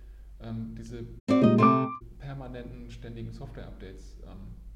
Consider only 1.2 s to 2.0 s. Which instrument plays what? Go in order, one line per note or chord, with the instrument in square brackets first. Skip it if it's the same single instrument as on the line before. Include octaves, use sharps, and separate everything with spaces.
[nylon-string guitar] C4 F#4 D5
[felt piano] A#2 G3 G#3 [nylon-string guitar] D#4 D#5
[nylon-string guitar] C3 A3 [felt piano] C6 D6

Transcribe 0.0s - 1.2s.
ähm, diese